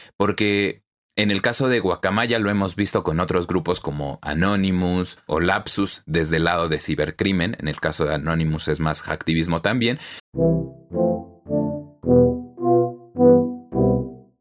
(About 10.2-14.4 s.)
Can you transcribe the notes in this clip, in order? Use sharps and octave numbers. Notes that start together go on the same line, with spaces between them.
C2 C3 E3
F2 E3 A3 C4 F4
F2 D3 A3 D4
E2 B2 G3 B3
B2 B3 F4
G2 E3 B3
C2 B2 G3 B3 E4